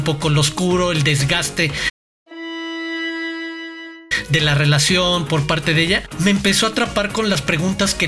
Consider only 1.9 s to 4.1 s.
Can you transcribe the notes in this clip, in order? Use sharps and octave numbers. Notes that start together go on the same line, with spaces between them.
E4 B5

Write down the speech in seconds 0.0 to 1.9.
poco lo oscuro, el desgaste